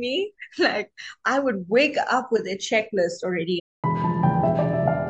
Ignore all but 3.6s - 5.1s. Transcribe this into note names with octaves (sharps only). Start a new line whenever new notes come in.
E1 B5
F3 A5
E2 G5
E1 E5
D5
E1
E5
E2 F5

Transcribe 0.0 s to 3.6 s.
me. Like I would wake up with a checklist already